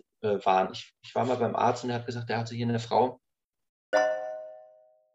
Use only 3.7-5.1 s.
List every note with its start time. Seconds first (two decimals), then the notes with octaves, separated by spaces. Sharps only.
3.93 C5 D#5 F#5 A#5 C6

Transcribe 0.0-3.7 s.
äh, waren. Ich, ich war mal beim Arzt und der hat gesagt, der hatte hier eine Frau,